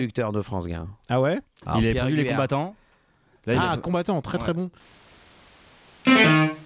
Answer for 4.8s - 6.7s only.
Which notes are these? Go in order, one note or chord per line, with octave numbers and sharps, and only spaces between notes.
C4
A3
D#3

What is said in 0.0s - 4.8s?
producteur de France, gars. Ah ouais? Alors, il a Pierre produit les Guyard, combattants. Là, il Ah, a- combattant, très très bon.